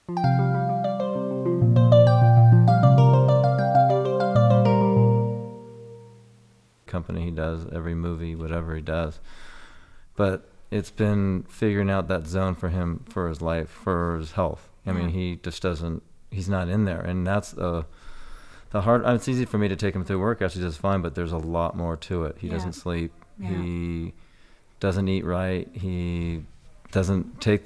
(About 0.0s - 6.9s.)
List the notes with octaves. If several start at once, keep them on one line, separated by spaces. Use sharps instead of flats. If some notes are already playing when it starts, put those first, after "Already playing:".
F3
G5
C3 F5
G3
G3
G3
G3 D5
G3 C5
C3
C3
F3
A#2
A#2 C5
A#2 D5
A#2 G5
A#2
A#2
F3
G3 F5
C3 D5
C3 A#4
C3 C5
C3 D5
C3 F5
G3 G5
C3 F5
G3 D5
G3 C5
G3 F5
A#2 D5
G3 C5
G3 A#4
G3
A#2